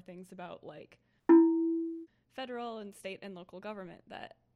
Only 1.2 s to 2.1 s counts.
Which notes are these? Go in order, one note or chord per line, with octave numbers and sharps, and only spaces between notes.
E4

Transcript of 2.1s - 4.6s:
federal and state and local government that